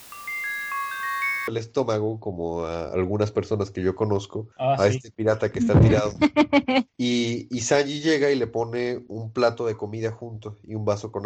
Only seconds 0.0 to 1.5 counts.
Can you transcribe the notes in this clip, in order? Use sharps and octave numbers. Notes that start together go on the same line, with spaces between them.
D6
C7
G#6
C7
C#6
G6
A#6
C#7